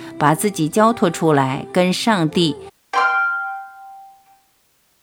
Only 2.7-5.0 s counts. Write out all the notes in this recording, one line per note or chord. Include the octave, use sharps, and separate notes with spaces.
G5 C6 F6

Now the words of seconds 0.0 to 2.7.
把自己交托出来，跟上帝、